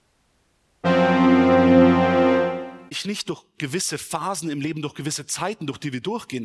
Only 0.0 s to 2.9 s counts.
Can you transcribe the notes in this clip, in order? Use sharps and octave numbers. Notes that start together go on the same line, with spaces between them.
F#2 F3 C4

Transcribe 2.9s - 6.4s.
ich nicht durch gewisse Phasen im Leben, durch gewisse Zeiten, durch die wir durchgehen,